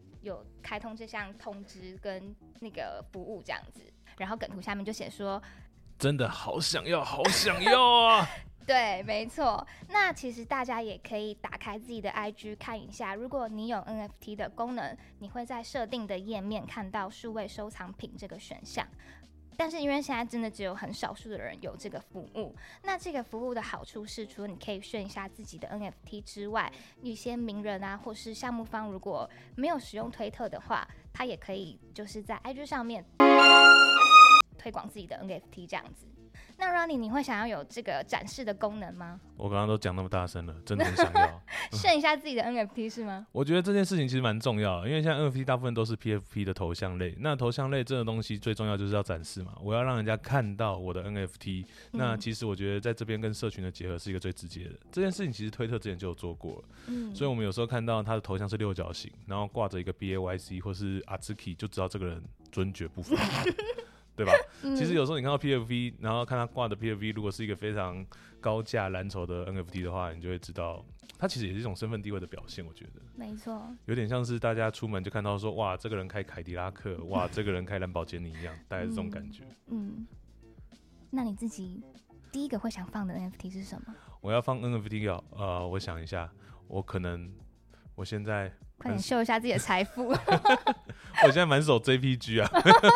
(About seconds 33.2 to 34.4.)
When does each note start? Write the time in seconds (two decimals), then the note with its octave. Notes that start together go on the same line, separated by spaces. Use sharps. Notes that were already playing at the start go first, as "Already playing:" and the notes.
Already playing: C#4 F4 G#4
33.41 F6
34.00 D#6